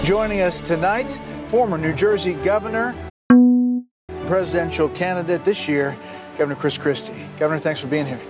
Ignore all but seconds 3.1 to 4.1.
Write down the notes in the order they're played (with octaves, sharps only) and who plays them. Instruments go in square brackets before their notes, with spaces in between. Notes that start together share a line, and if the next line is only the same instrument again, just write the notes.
[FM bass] B3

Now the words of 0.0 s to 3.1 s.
Joining us tonight, former New Jersey governor,